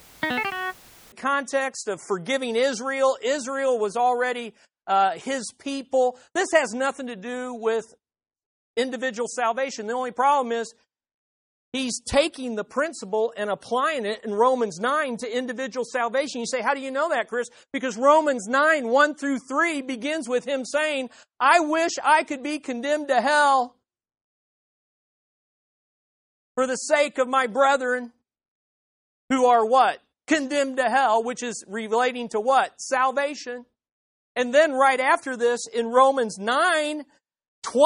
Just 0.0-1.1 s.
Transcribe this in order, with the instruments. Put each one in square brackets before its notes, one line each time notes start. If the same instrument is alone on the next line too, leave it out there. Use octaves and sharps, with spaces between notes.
[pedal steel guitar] D#4
B3
A4
G4
F#4